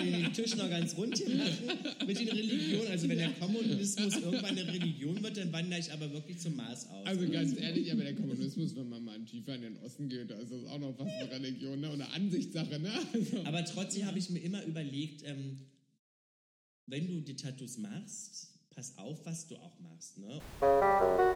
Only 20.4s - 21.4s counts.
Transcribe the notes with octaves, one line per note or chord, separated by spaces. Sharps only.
C#3
G3
F#2
F#4